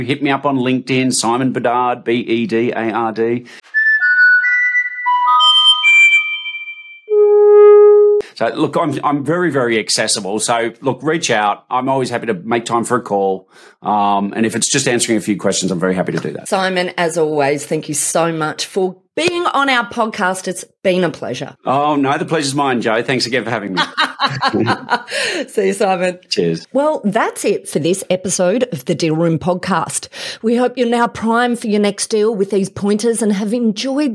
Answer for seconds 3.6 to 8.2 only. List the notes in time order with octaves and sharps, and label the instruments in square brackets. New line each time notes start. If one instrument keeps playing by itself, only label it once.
[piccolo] A6
F#6
B6
B5
D#6
G7
D7
[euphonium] G#4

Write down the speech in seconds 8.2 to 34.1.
So look, I'm, I'm very, very accessible. So look, reach out. I'm always happy to make time for a call. Um, and if it's just answering a few questions, I'm very happy to do that. Simon, as always, thank you so much for being on our podcast. It's been a pleasure. Oh, no, the pleasure's mine, Joe. Thanks again for having me. See you, Simon. Cheers. Well, that's it for this episode of the Deal Room podcast. We hope you're now primed for your next deal with these pointers and have enjoyed